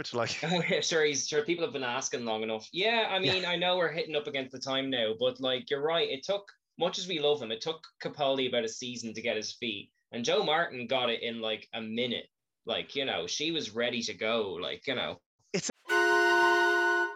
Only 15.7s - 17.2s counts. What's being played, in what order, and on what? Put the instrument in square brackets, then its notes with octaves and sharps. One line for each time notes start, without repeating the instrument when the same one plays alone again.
[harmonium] F4 [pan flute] G#4 [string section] A#5 C6 [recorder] F#6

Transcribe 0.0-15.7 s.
it to like Oh, yeah, sure. He's sure people have been asking long enough. Yeah, I mean, I know we're hitting up against the time now, but like you're right. It took much as we love him, it took Capaldi about a season to get his feet, and Jo Martin got it in like a minute. Like you know, she was ready to go. Like you know, it's